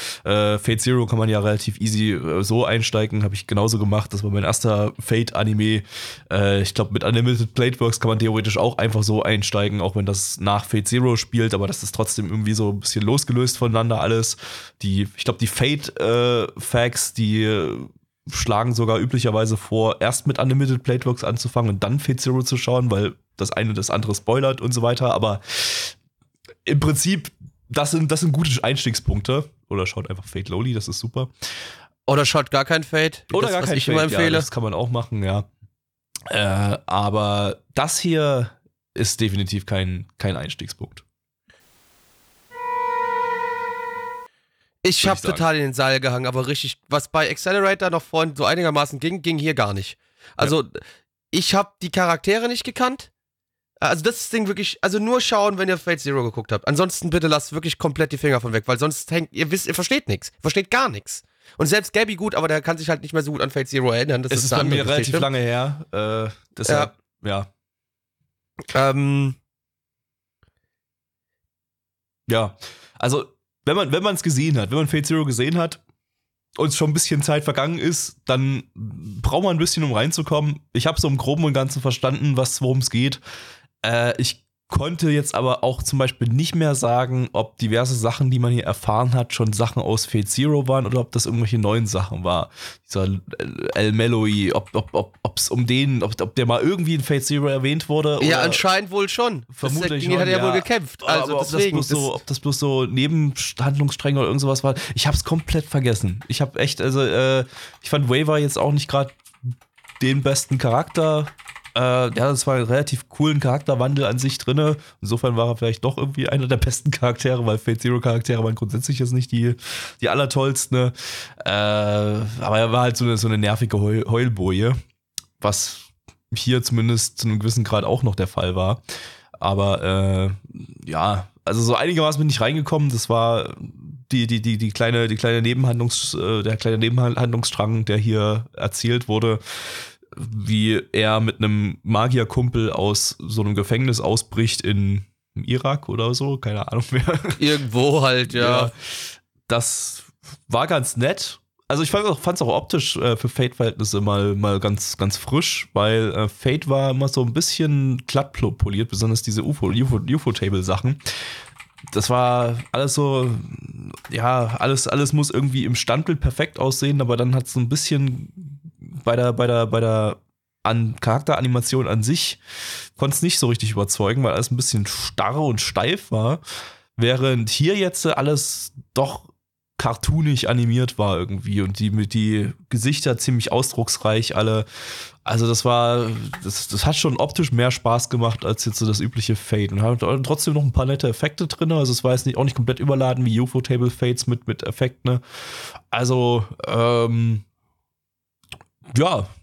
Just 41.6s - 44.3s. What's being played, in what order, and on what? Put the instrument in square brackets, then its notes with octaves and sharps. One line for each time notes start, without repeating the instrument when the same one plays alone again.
[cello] A#4 B4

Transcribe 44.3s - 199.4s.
Ich habe total in den Seil gehangen, aber richtig, was bei Accelerator noch vorhin so einigermaßen ging, ging hier gar nicht. Also, ja. ich habe die Charaktere nicht gekannt. Also das Ding wirklich, also nur schauen, wenn ihr Fate Zero geguckt habt. Ansonsten bitte lasst wirklich komplett die Finger von weg, weil sonst hängt, ihr wisst, ihr versteht nichts. Versteht gar nichts. Und selbst Gabby gut, aber der kann sich halt nicht mehr so gut an Fate Zero erinnern. Das es ist, ist bei mir relativ Geschichte. lange her. Äh, deshalb, ja. Ja. Ähm. ja. Also, wenn man, wenn man es gesehen hat, wenn man Fate Zero gesehen hat, uns schon ein bisschen Zeit vergangen ist, dann braucht man ein bisschen, um reinzukommen. Ich habe so im Groben und Ganzen verstanden, was worum es geht. Äh, ich konnte jetzt aber auch zum Beispiel nicht mehr sagen, ob diverse Sachen, die man hier erfahren hat, schon Sachen aus Fate Zero waren oder ob das irgendwelche neuen Sachen war. Dieser El Melloy, ob ob ob ob's um den, ob, ob der mal irgendwie in Fate Zero erwähnt wurde. Ja, anscheinend wohl schon. Vermutlich das, hat er ja, wohl gekämpft. Also aber deswegen, ob das bloß so, ob das bloß so Nebenhandlungsstränge oder irgend sowas war, ich habe es komplett vergessen. Ich habe echt, also äh, ich fand Waver jetzt auch nicht gerade den besten Charakter äh, ja, das war ein relativ coolen Charakterwandel an sich drinne. Insofern war er vielleicht doch irgendwie einer der besten Charaktere, weil Fate Zero Charaktere waren grundsätzlich jetzt nicht die, die allertollsten. Ne? Äh, aber er war halt so eine, so eine nervige Heul Heulboje, was hier zumindest zu einem gewissen Grad auch noch der Fall war. Aber äh, ja, also so einigermaßen bin ich reingekommen. Das war die, die, die, die kleine, die kleine Nebenhandlungs, äh, der kleine Nebenhandlungsstrang, der hier erzählt wurde wie er mit einem Magierkumpel aus so einem Gefängnis ausbricht in Irak oder so, keine Ahnung mehr. Irgendwo halt, ja. ja das war ganz nett. Also ich fand es auch, auch optisch äh, für Fate-Verhältnisse mal, mal ganz, ganz frisch, weil äh, Fate war immer so ein bisschen glatt poliert, besonders diese UFO-Table-Sachen. UFO, das war alles so, ja, alles, alles muss irgendwie im Standbild perfekt aussehen, aber dann hat es so ein bisschen bei der, bei der, bei der an Charakteranimation an sich konnte es nicht so richtig überzeugen, weil alles ein bisschen starr und steif war. Während hier jetzt alles doch cartoonig animiert war irgendwie und die die Gesichter ziemlich ausdrucksreich alle. Also das war, das, das hat schon optisch mehr Spaß gemacht als jetzt so das übliche Fade und hat trotzdem noch ein paar nette Effekte drin. Also es war jetzt nicht, auch nicht komplett überladen wie UFO Table Fades mit, mit Effekten. Ne? Also, ähm, ja,